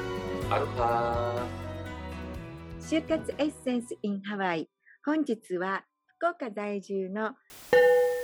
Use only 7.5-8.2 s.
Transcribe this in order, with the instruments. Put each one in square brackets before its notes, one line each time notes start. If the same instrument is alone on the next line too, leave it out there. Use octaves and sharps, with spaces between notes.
[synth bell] B4